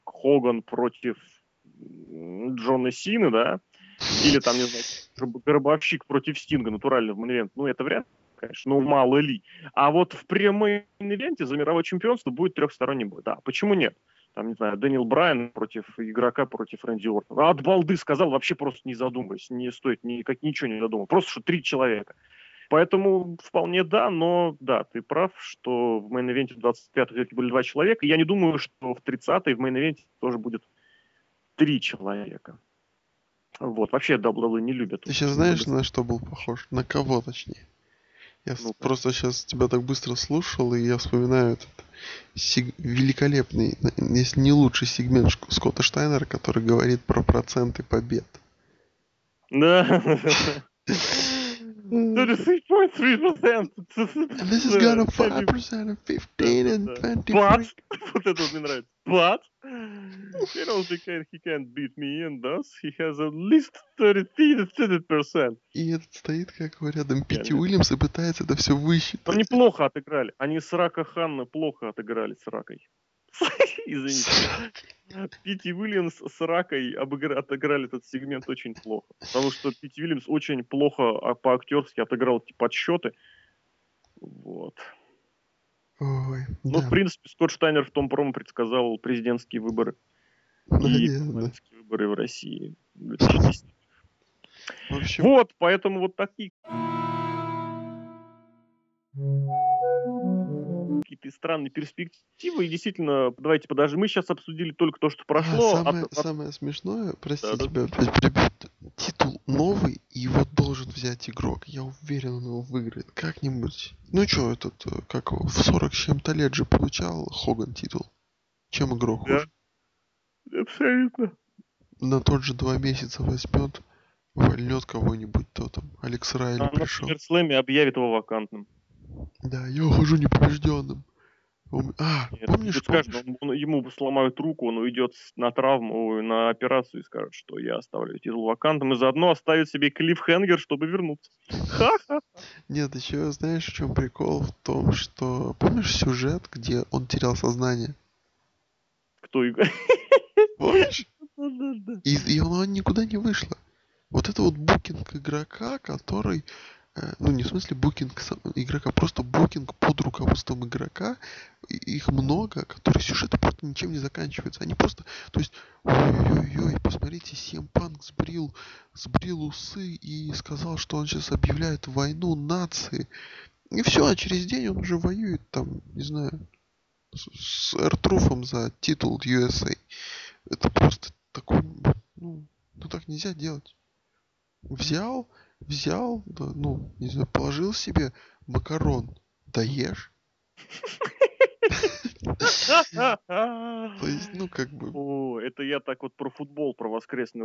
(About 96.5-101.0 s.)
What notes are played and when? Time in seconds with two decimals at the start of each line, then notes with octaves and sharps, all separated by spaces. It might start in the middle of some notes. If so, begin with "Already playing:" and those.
96.69 A#2 D#3 E4
99.13 C#3
99.49 F#5
99.81 B4
100.05 B3
100.21 F#3
100.46 D3
100.68 F3
100.87 D4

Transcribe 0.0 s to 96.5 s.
Хоган против Джона Сины, да, или там, не знаю, Гробовщик против Стинга, натурально в main Ну, это вряд ли конечно, ну мало ли. А вот в прямой event е за мировое чемпионство будет трехсторонний бой. Да, почему нет? Там, не знаю, Дэниел Брайан против игрока против Рэнди Ортона. А от балды сказал, вообще просто не задумываясь, не стоит ни, как, ничего не задумывать. Просто что три человека. Поэтому вполне да, но да, ты прав, что в main event е 25 все-таки были два человека. Я не думаю, что в 30-й в main event е тоже будет три человека. Вот, вообще WWE не любят. Ты сейчас знаешь, на что был похож? На кого, точнее? Я ну просто сейчас тебя так быстро слушал, и я вспоминаю этот сиг... великолепный, если не лучший сегмент Скотта Штайнера, который говорит про проценты побед. Да. 33.3%. And this has got a 5% and 15 and 23. But, вот это мне нравится. But, you know, he, can, he can't beat me and thus he has at least 30%. И этот стоит как рядом Пити Уильямс и пытается это все высчитать. Они плохо отыграли. Они с Рака Ханна плохо отыграли с Ракой. Извините. Пити Уильямс с Ракой отыграли этот сегмент очень плохо. Потому что Пити Уильямс очень плохо а по-актерски отыграл эти подсчеты. Вот. Ой, ну, да. в принципе, Скотт Штайнер в том промо предсказал президентские выборы. И президентские выборы в России. 2010 в общем... Вот, поэтому вот такие